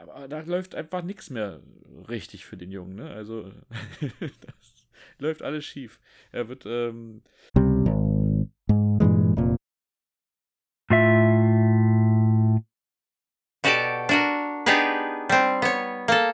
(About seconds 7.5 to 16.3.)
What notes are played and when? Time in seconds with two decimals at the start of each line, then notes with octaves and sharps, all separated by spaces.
7.56 C#2 C3 G3
7.86 G#1
8.69 G#2
9.00 G2 A#2 E3 G#3
9.37 F1 A#2
10.90 A2 F4 E5
13.64 B2 F#4 G4 A4 D5 A5
14.09 D4 F#4 A#4
14.66 B3 D4 D#4 G4 G#4 B4
15.29 G3 C4
15.62 B3 C#5
16.08 A#3 A4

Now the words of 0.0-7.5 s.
da läuft einfach nichts mehr richtig für den Jungen, ne? Also das läuft alles schief. Er wird ähm,